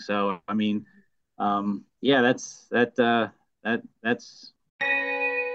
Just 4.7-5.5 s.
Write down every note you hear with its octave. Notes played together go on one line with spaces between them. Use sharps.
C#4 B4 A#6 D#7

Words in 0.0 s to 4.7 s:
So, I mean, um, yeah, that's that uh, that that's